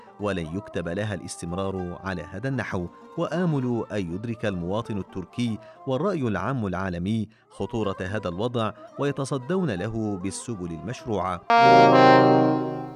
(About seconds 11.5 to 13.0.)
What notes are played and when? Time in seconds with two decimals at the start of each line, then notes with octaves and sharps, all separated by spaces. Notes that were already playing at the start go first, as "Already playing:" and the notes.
Already playing: A#3
11.61 C3 D#3 F#3
11.91 C4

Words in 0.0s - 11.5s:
ولن يكتب لها الاستمرار على هذا النحو. وآمل أن يدرك المواطن التركي والرأي العام العالمي خطورة هذا الوضع ويتصدون له بالسبل المشروعة.